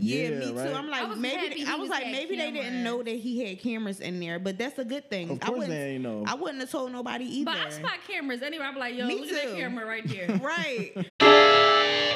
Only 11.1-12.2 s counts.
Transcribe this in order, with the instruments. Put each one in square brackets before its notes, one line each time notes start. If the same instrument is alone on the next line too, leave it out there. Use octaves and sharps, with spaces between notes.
[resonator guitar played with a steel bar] D4 G#4 [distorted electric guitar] D5 F5 [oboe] E5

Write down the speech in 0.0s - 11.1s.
Yeah, Yeah, me too. right. I'm like, I was maybe happy I was was like, had maybe they didn't know that he had cameras in there, but that's a good thing. Of I course wouldn't, they ain't know. I wouldn't have told nobody either. But I spot cameras anyway. I'm like, yo, Me look at that camera right there. right,